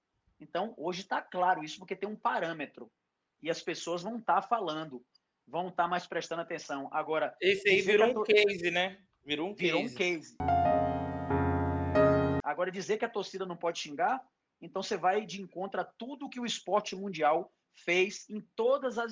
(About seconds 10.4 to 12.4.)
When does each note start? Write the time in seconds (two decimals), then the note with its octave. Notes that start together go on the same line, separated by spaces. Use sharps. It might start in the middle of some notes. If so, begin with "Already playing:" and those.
Already playing: F2 C#3 F#5
10.48 F5
10.65 F2 C#3 D#5
11.30 F2 C#3
11.95 F2 C#3 D#5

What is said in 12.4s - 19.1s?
Agora, dizer que a torcida não pode xingar, então você vai de encontro a tudo que o esporte mundial fez em todas as